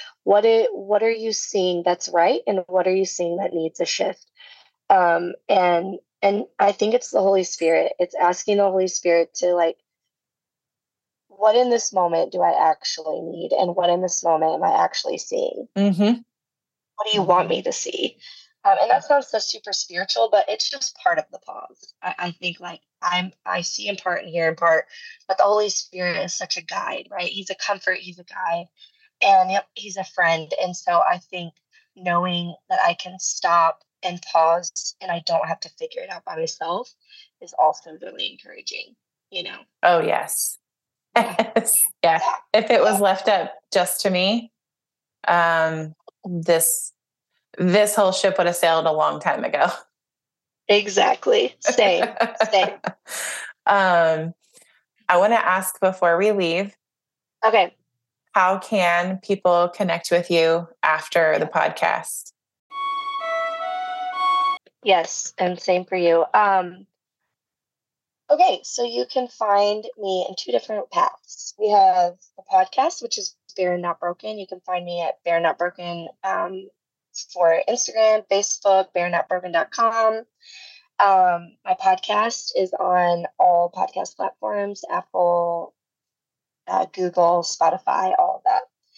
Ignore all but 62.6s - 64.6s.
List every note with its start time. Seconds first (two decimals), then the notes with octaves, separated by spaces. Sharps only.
62.73 C#6
63.21 E5
63.63 F#5
64.15 C#6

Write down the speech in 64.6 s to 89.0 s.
Yes, and same for you. Um, okay, so you can find me in two different paths. We have a podcast, which is Barren Not Broken. You can find me at Barren Not Broken um, for Instagram, Facebook, barrennotbroken.com. Um, my podcast is on all podcast platforms Apple, uh, Google, Spotify, all of that,